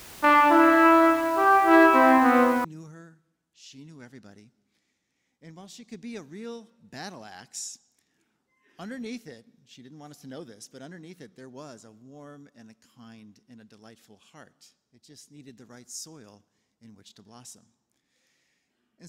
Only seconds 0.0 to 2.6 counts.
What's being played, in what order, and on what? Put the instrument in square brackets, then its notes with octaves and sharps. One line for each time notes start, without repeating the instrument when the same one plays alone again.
[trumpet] D4
E4
G4
E4
C4
B3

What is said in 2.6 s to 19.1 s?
knew her, she knew everybody. And while she could be a real battle axe, underneath it, she didn't want us to know this, but underneath it, there was a warm and a kind and a delightful heart. It just needed the right soil in which to blossom. And